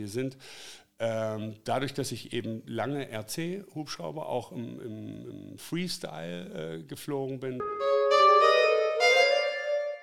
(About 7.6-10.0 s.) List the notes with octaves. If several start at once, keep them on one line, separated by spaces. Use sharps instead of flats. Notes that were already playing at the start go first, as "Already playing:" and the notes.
Already playing: G#4
C#5
G#4 D5
G4
G#4
A#4 D#5
B4
A4
A#4
B4 F5
C5
C#5
D5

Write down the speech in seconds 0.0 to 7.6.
Wir sind ähm, dadurch, dass ich eben lange RC-Hubschrauber auch im, im, im Freestyle äh, geflogen bin,